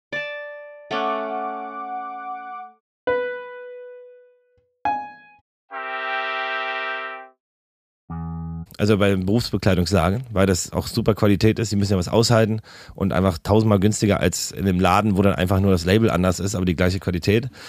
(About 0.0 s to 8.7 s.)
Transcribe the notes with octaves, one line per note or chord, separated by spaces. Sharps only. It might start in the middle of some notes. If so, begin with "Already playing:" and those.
D5 A5
A3 C#4 F#5 D6
B4
G#5
C4 G4 A#4 E5 G5
E2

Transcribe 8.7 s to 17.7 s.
Also bei dem Berufsbekleidungslagen, weil das auch super Qualität ist. Die müssen ja was aushalten und einfach tausendmal günstiger als in einem Laden, wo dann einfach nur das Label anders ist, aber die gleiche Qualität.